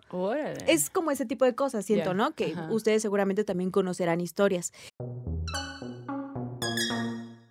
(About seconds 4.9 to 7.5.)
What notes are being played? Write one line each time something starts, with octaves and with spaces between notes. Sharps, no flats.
B2
E2
E6
C#4 F#6
B2
C#4
B2
A#2 G#6
G#6
A#6
A#2